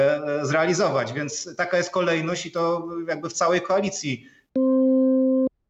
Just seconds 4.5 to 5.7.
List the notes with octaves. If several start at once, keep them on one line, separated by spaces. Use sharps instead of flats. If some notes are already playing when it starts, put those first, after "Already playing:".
C4